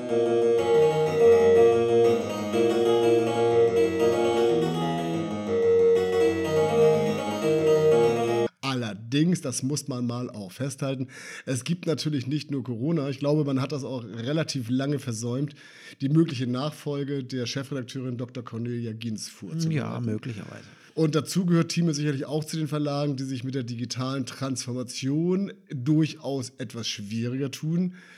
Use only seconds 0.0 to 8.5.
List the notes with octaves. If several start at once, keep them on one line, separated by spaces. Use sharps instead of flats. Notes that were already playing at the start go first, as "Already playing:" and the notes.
Already playing: B2 E4
A#2
A#2
A#2
F#2 C#4
D#3
C#4
D#3
F#2 B3
F#2 A#3
G#3
F#2
A#2 A#3
A#2
A#2
G#2 B3
G#2
D#4
G#2
A#2 E4
A#2 F#4
A#2 G#4
A#2 E4
A#2
C#4
A#2
F#2
F#2
E4
F#2
A#2 D#4
C#4
A#2
C#4
A#2 F#4
E2
E2 F#4
G#4
C#3
E3
G#2
G#2
F#2
F#2
F#2
F#2 F#4
F#2 F#4
E4
F#2
D#3 D#4
C#4
G#2
A#3
D#3 G#3
G#2 G#3
G#2 B3
C#4
G#2 D#4
D#3 E4
F#2
D#4
D#3
A#2 C#4
A#2 B3
A#3
A#2 G#3